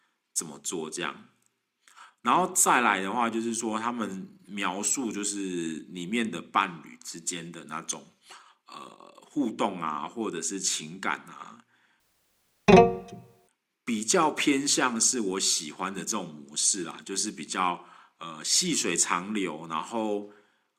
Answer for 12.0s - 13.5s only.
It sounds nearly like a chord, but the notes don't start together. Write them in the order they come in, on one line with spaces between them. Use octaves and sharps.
G#3 F#3 A#3